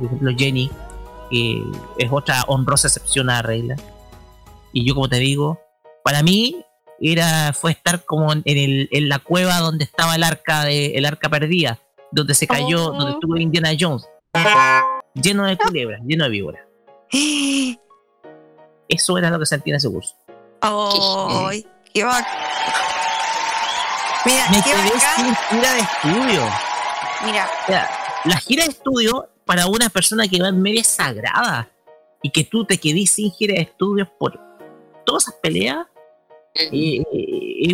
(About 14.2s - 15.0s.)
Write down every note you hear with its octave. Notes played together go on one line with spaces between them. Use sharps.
E3
G#3
C3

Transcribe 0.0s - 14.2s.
ejemplo Jenny, que es otra honrosa excepción a la regla. Y yo, como te digo, para mí era fue estar como en, el, en la cueva donde estaba el arca de el arca perdida, donde se cayó, Oh. donde estuvo Indiana Jones,